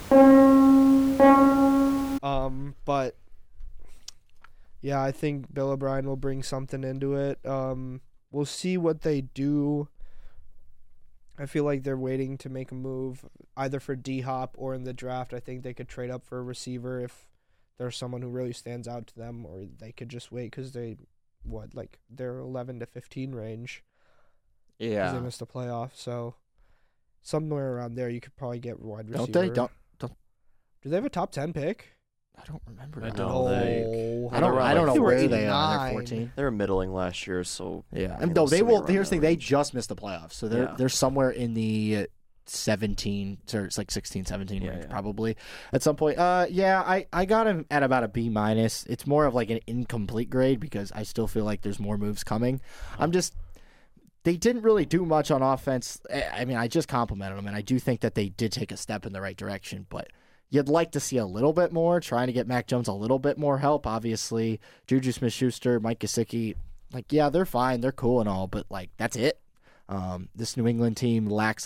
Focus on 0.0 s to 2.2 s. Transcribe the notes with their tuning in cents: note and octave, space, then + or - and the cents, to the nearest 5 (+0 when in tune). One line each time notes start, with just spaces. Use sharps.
C#4 -45
C#4 -20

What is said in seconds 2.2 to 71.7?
Um, but yeah, I think Bill O'Brien will bring something into it. Um, we'll see what they do. I feel like they're waiting to make a move either for D Hop or in the draft. I think they could trade up for a receiver if there's someone who really stands out to them, or they could just wait because they, what, like they're 11 to 15 range because they missed the playoff. So somewhere around there, you could probably get wide receiver. Don't they? Don't, Don't Do they have a top 10 pick? I don't remember. I that. don't. No, they- Oh. I don't. They're I don't know They were where they are. They're 14. they were middling last year, so Yeah, I and mean, though they they'll will. still be Here's the thing: around they just missed the playoffs, so they're Yeah. they're somewhere in the uh, 17 or it's like 16, 17 Yeah, range yeah. probably at some point. Uh, yeah, I I got him at about a B minus. It's more of like an incomplete grade because I still feel like there's more moves coming. I'm just. They didn't really do much on offense. I I mean, I just complimented them, and I do think that they did take a step in the right direction. But you'd like to see a little bit more, trying to get Mac Jones a little bit more help. Obviously, Juju Smith-Schuster, Mike Gesicki, like yeah, they're fine, they're cool and all, but like that's it. Um, this New England team lacks